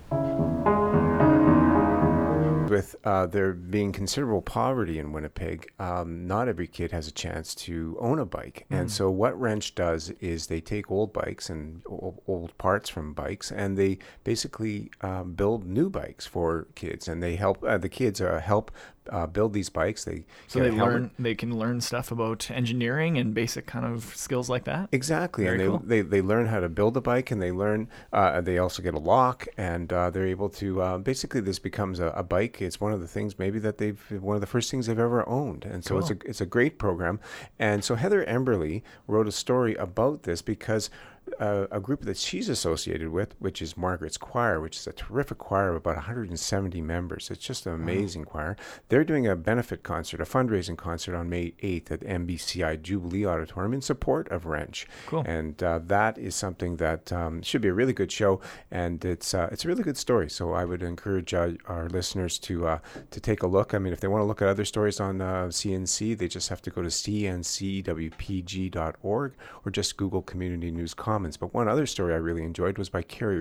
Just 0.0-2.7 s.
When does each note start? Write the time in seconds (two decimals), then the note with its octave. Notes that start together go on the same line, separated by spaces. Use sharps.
0.11 C#3 E4
0.39 E2
0.66 G#3
0.93 E2
1.20 C#3 D#4
1.47 E2
1.75 G#3
2.02 E2
2.29 D#3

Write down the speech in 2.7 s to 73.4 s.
with uh, there being considerable poverty in Winnipeg, um, not every kid has a chance to own a bike. And so, what Wrench does is they take old bikes and old parts from bikes, and they basically um, build new bikes for kids. And they help uh, the kids uh, help uh, build these bikes. They So they helmet- learn they can learn stuff about engineering and basic kind of skills like that. Exactly, Very and cool. they, they they learn how to build a bike, and they learn. Uh, they also get a lock, and uh, they're able to. Uh, basically, this becomes a, a bike. It's one of the things maybe that they've one of the first things they've ever owned, and so it's a it's a great program. And so Heather Emberley wrote a story about this because. Uh, a group that she's associated with, which is Margaret's Choir, which is a terrific choir of about 170 members. It's just an amazing choir. They're doing a benefit concert, a fundraising concert on May 8th at MBCI Jubilee Auditorium in support of Wrench. Cool. And uh, that is something that um, should be a really good show, and it's uh, it's a really good story. So I would encourage uh, our listeners to uh, to take a look. I mean, if they want to look at other stories on uh, CNC, they just have to go to cncwpg.org or just Google Community News Commons. But one other story I really enjoyed was by Carrie